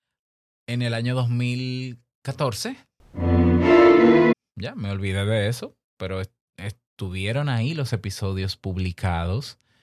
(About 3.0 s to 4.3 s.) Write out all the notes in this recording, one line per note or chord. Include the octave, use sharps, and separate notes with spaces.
F2 D3 B3
C#4 D4 E4 F4 A4 A#4
D#3 A#3 E4 F4 B4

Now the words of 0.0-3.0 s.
En el año 2014,